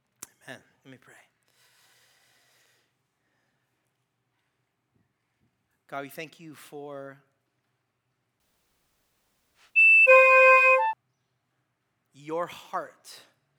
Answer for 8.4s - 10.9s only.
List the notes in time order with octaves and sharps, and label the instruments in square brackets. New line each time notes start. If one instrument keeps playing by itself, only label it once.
[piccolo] E7
[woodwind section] C5 [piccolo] D#7
[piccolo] A5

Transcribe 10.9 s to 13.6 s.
your heart